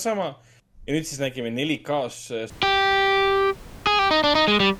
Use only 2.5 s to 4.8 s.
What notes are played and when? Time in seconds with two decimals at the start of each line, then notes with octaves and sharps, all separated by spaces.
2.63 G4
3.87 G#4
3.99 G4
4.11 D#4
4.24 D4
4.35 D#4
4.48 G#3
4.60 G3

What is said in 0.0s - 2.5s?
sama. ja nüüd siis nägime 4K-s